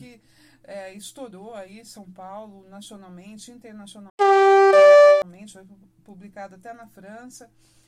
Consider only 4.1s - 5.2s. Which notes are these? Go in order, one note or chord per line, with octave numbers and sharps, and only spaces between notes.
G4
D5